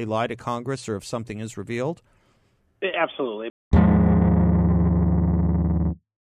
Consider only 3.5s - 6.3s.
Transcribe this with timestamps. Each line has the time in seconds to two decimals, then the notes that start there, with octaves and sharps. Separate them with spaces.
3.73 D#2 G#2 F3 G#3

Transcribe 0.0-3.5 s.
lie to Congress or if something is revealed? Absolutely. I